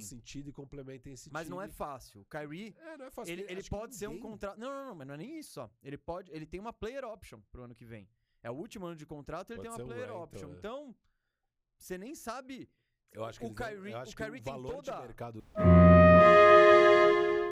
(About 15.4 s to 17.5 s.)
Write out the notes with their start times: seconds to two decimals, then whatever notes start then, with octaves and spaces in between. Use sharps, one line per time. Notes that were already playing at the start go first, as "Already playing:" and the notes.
15.58 F2 B2 D#5
16.17 F4 G#4